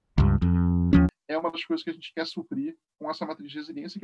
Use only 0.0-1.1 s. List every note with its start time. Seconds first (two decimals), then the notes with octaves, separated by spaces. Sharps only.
0.18 C#2 G2
0.42 F2
0.93 D#2 F3 C#4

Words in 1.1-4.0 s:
é uma das coisas que a gente quer suprir com essa matriz de resiliência, que